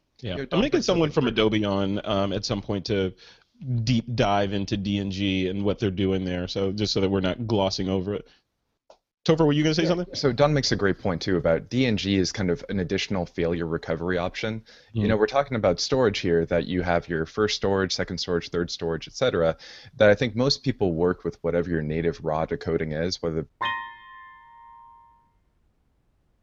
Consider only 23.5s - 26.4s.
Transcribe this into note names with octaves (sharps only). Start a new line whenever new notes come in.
A#5 C6 A6 A#6 D#7 G7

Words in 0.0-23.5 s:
Yeah, I'm making someone from Adobe on um, at some point to deep dive into DNG and what they're doing there, so just so that we're not glossing over it. Topher, were you going to say yeah. something? So Don makes a great point too about DNG is kind of an additional failure recovery option. Mm. You know, we're talking about storage here that you have your first storage, second storage, third storage, etc. That I think most people work with whatever your native raw decoding is, whether it